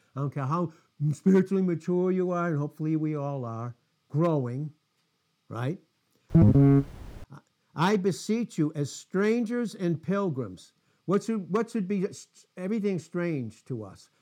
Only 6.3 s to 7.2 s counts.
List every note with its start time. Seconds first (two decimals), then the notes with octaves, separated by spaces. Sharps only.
6.35 E3
6.41 G#2
6.48 C3
6.55 C#3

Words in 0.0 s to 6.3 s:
I don't care how spiritually mature you are, and hopefully we all are, growing, right?